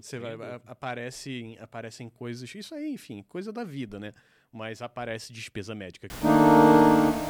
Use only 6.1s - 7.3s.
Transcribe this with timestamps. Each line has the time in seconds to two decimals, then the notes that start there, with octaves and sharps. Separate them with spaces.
6.22 D#3 A3 A#3 D4 D#4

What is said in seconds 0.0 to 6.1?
Você vai, a- aparece, aparecem coisas, isso aí, enfim, coisa da vida, né? Mas aparece despesa médica